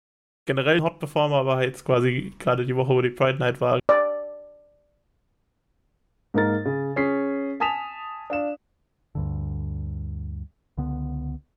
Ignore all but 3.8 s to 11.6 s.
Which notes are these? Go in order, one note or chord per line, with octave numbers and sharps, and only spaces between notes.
D5
G#2 A#3 D#4 A#4 A6
C#3
C#4 G#4 B6 C7
G#5 A5 D#6 B6 E7 F7
D4 F5 E7
D2 G2 D3
C#2 D3 B3